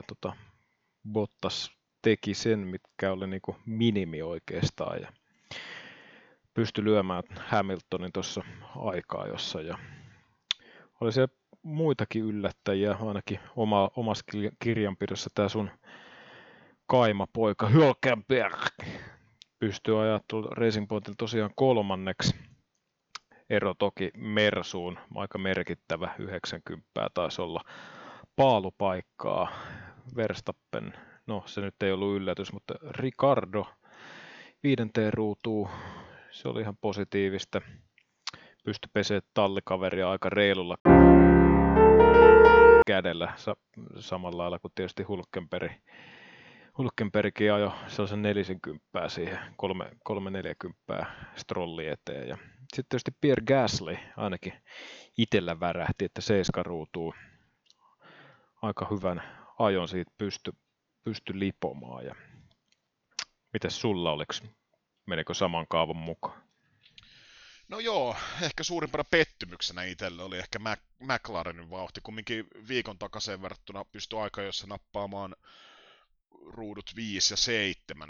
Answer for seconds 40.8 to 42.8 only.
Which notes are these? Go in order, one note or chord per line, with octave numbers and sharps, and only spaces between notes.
C#2 C#3 F3 C#4 F4 G4
A4
A#4
A#4
A4
A#4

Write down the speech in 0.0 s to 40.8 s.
tota, Bottas teki sen, mitkä oli niin minimi oikeastaan ja pystyi lyömään Hamiltonin tuossa aikaa jossa ja oli se muitakin yllättäjiä, ainakin oma, omassa kirjanpidossa tämä sun kaimapoika Hülkenberg pystyy ajaa Racing Pointin tosiaan kolmanneksi. Ero toki Mersuun, aika merkittävä, 90 taisi olla paalupaikkaa. Verstappen, no se nyt ei ollut yllätys, mutta Ricardo viidenteen ruutuun, se oli ihan positiivista pystyi pesemään tallikaveria aika reilulla